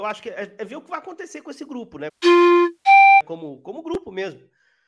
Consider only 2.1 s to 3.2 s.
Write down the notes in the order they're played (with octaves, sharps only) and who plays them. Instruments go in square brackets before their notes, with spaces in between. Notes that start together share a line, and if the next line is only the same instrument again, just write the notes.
[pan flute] F4
G5